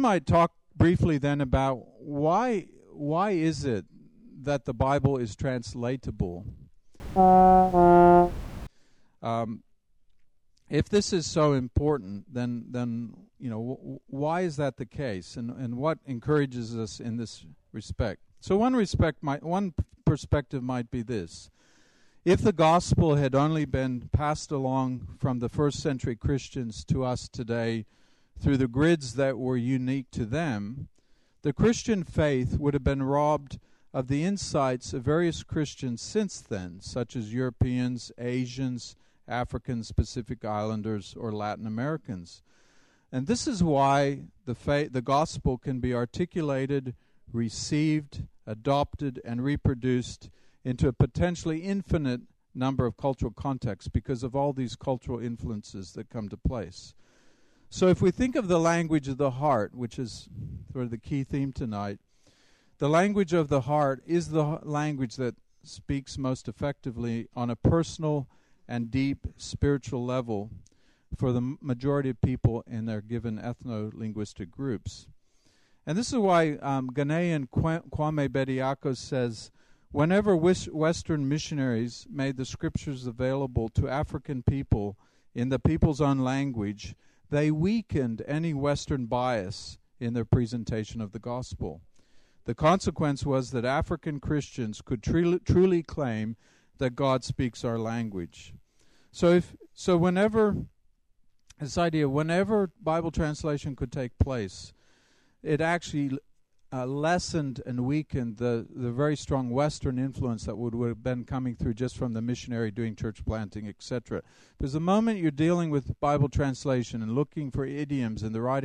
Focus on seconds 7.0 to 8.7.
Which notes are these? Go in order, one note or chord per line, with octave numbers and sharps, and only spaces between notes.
F#3
F3